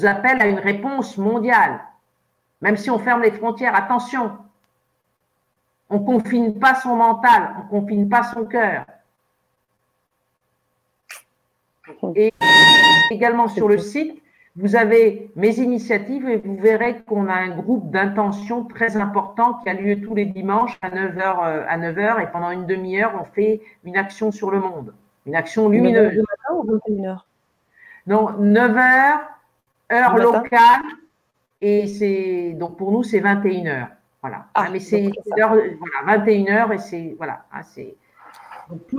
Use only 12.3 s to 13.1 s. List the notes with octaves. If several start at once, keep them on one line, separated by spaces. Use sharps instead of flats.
A#5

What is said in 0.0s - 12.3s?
appelle à une réponse mondiale. Même si on ferme les frontières, attention. On ne confine pas son mental, on ne confine pas son cœur. Et